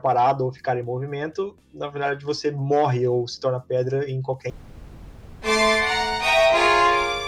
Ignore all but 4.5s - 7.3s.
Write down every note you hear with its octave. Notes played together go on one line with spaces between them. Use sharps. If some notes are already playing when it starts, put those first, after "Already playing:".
A3 C6 D6 A6 C7
F#5 A#5
E5 G5 A#5 C#6 D#6
F4 G#4 A#4 C#5
D6